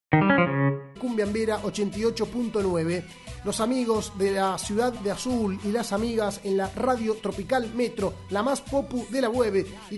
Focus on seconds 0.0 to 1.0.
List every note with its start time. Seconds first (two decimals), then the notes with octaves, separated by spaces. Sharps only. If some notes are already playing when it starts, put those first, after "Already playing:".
0.13 D#3
0.21 G3
0.30 C#4
0.38 F3
0.46 C#3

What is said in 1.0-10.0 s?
Cumbiambera 88.9. Los amigos de la ciudad de Azul y las amigas en la Radio Tropical Metro, la más popu de la web, y